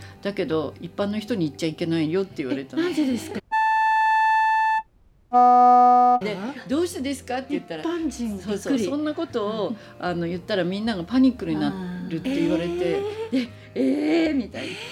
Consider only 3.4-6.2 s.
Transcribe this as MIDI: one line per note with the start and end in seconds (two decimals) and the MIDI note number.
3.52 4.78 81
5.33 6.15 59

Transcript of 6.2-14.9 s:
でどうしてですか？って言ったらそうそうそんなことをあの言ったらみんながパニックになるって言われて「でえー、みたいな。